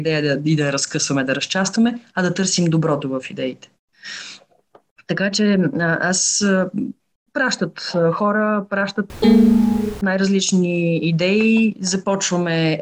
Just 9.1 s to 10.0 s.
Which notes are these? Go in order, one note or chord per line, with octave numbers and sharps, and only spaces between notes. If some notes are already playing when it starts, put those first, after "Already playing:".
G#3 A#3 G#4 A4